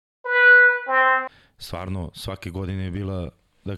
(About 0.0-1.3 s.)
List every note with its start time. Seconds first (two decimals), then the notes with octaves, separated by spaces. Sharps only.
0.25 B4
0.88 C4